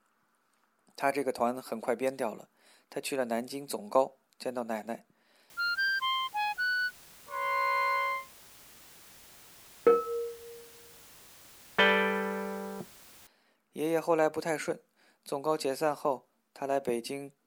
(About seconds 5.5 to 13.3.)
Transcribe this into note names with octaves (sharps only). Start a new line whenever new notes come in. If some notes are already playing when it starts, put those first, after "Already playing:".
F6
G6
C6
G#5
F#6
B4 C#5 C6
A#4
G3 A4 B4 D5 G5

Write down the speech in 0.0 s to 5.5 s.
他这个团很快编掉了，他去了南京总高见到奶奶。